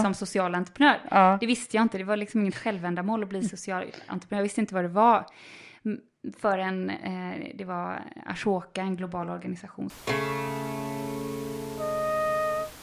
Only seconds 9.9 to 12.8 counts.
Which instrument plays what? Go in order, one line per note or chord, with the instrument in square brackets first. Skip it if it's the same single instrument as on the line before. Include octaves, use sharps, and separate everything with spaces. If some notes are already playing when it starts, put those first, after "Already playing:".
[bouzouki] C#3 A3
[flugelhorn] D#5